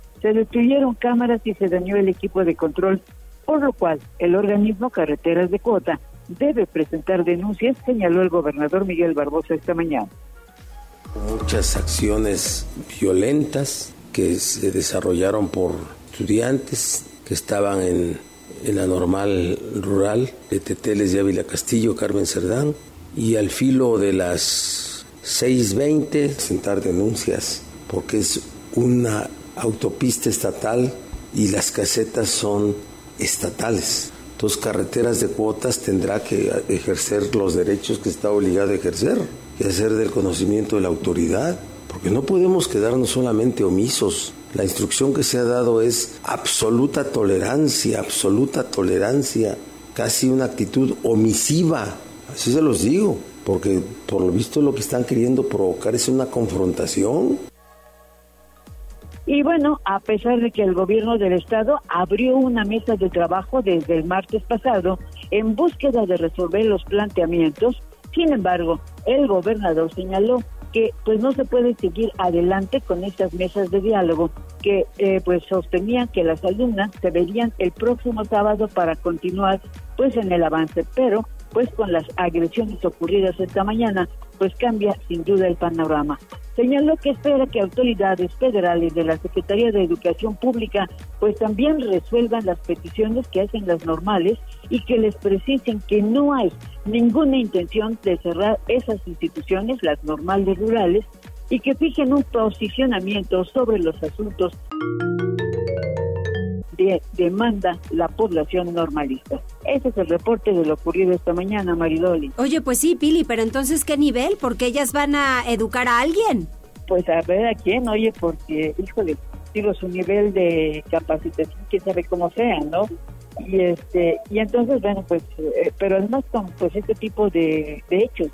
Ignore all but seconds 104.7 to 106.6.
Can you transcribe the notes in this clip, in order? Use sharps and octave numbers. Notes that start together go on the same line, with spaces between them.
D#4
A#2 F4
F3 F4
A#2 F#4
F#2 A4
A#4
F#2
C#5
D#3
C5
F#2 A#4
F#2
A4
F#3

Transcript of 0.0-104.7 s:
se destruyeron cámaras y se dañó el equipo de control, por lo cual el organismo Carreteras de Cuota debe presentar denuncias, señaló el gobernador Miguel Barbosa esta mañana. Muchas acciones violentas que se desarrollaron por estudiantes que estaban en, en la normal rural de Teteles de Ávila Castillo, Carmen Cerdán, y al filo de las 6.20 presentar denuncias porque es una autopista estatal y las casetas son estatales. Entonces carreteras de cuotas tendrá que ejercer los derechos que está obligado a ejercer y hacer del conocimiento de la autoridad, porque no podemos quedarnos solamente omisos. La instrucción que se ha dado es absoluta tolerancia, absoluta tolerancia, casi una actitud omisiva Así se los digo, porque por lo visto lo que están queriendo provocar es una confrontación. Y bueno, a pesar de que el gobierno del estado abrió una mesa de trabajo desde el martes pasado en búsqueda de resolver los planteamientos, sin embargo, el gobernador señaló que pues no se puede seguir adelante con estas mesas de diálogo que eh, pues sostenían que las alumnas se verían el próximo sábado para continuar pues en el avance, pero pues con las agresiones ocurridas esta mañana, pues cambia sin duda el panorama. Señaló que espera que autoridades federales de la Secretaría de Educación Pública pues también resuelvan las peticiones que hacen las normales y que les precisen que no hay ninguna intención de cerrar esas instituciones, las normales rurales, y que fijen un posicionamiento sobre los asuntos